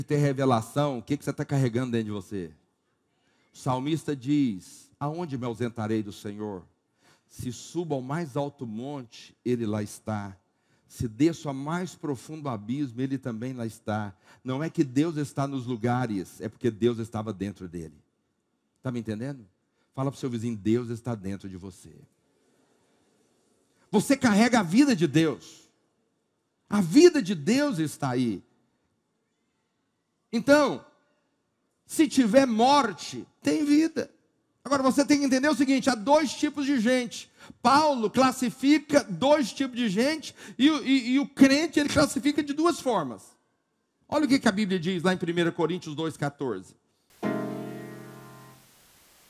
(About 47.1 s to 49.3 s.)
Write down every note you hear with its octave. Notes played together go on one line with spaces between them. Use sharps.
C3 F3 G#3 A3 D#4 F4